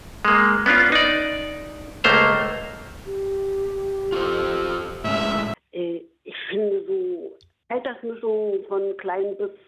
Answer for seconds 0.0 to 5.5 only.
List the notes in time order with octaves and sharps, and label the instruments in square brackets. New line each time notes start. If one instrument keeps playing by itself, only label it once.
[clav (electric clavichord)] G#3 A#3
B3 C#4 D4 F4
D#4 D5
C#2 A3 A#3 C5 A#5
[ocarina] G4
[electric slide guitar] F4 A4 C5
[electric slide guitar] A2 G#3 C#4 [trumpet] E5